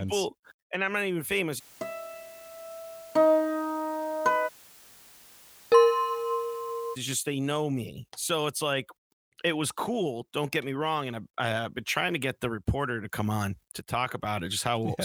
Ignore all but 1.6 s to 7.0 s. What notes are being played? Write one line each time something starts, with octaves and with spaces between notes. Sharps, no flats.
E5
D#4
B4
A#4 C6